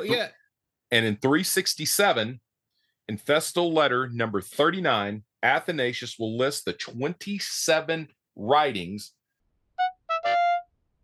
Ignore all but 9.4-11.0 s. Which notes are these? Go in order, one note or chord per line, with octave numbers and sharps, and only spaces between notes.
F#5
E5
D5 F5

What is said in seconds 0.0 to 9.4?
th- yet. And in 367, in festal letter number 39, Athanasius will list the 27 writings